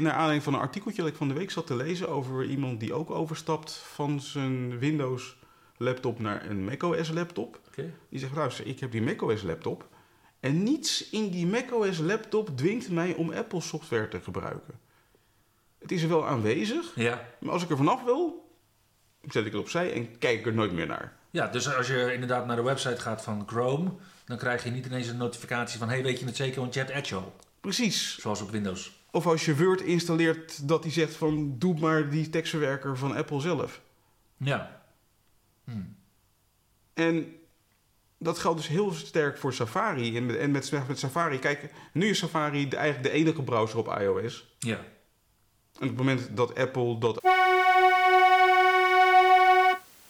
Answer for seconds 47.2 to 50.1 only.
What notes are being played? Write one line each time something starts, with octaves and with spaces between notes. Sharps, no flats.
F#4 F#5